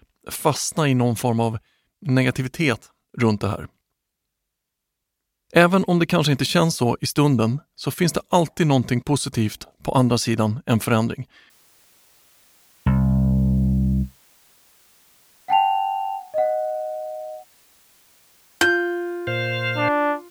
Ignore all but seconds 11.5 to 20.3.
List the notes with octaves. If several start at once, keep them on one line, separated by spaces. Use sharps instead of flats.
C2
F#5 G5 A5 F7
D#5 F#5
F4 G6
A#2 C5 F5
D4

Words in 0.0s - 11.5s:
fastna i någon form av negativitet runt det här? Även om det kanske inte känns så i stunden så finns det alltid någonting positivt på andra sidan en förändring.